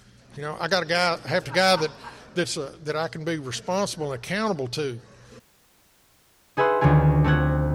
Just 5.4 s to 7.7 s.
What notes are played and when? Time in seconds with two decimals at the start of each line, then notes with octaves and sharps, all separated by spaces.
6.57 D#4 G#4 B4 E5 F#5 C6
6.81 D2 D#3 C#4 F4 G#4
7.24 A3 C4 F4 F#5 G#6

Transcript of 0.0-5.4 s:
You know, I got a guy, I have a guy that that's a, that I can be responsible and accountable to.